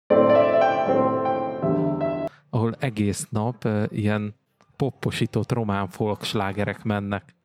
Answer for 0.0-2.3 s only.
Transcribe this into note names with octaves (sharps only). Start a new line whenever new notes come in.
A2 A3 C4 D5
D5
E5
E5
G5
A2 A3 C4 G5
G5
E2 D3 G3 E5
E5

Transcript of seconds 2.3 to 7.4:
ahol egész nap ö, ilyen popposított román folk slágerek mennek.